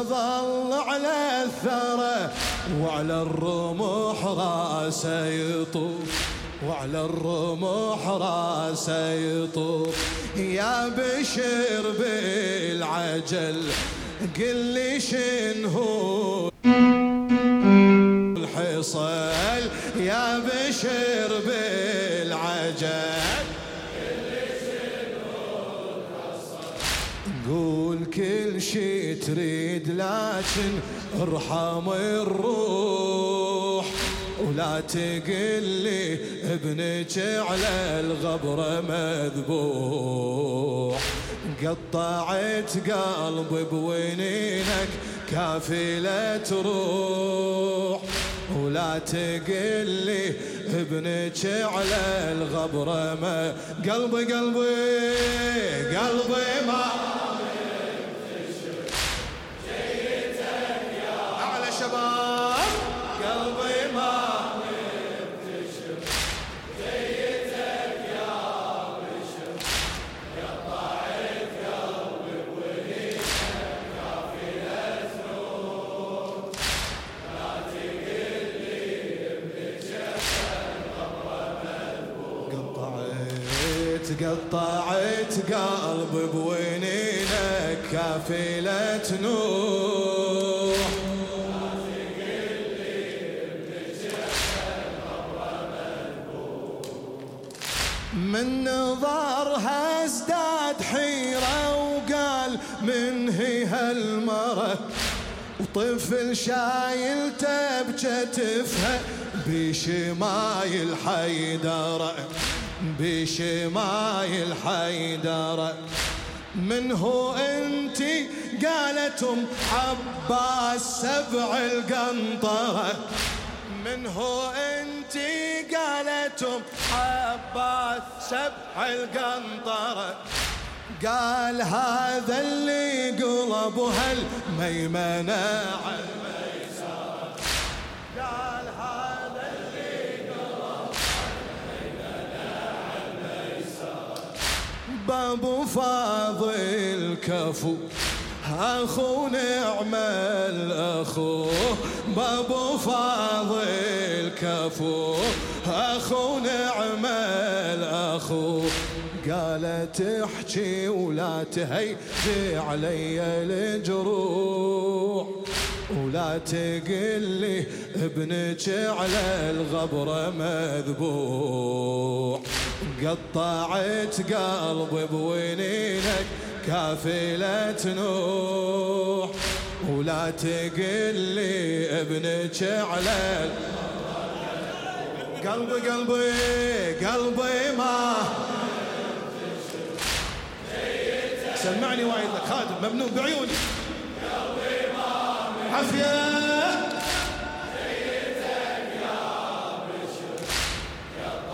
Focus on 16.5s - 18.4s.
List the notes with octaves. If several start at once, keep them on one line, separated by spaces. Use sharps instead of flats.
B3
B3
G3